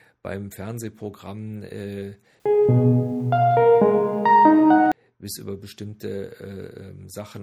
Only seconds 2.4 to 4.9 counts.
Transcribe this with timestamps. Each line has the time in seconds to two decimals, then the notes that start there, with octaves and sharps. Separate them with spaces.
2.46 G#4
2.69 B2
3.32 F5
3.57 A#4
3.82 G#3
4.25 A#5
4.45 D#4
4.70 F#5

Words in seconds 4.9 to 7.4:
bis über bestimmte äh, ähm, Sachen.